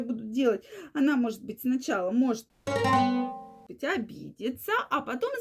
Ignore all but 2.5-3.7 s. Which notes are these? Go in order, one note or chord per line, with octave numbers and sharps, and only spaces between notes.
C#4
A#4
C4
B3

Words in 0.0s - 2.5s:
буду делать? Она, может быть, сначала, может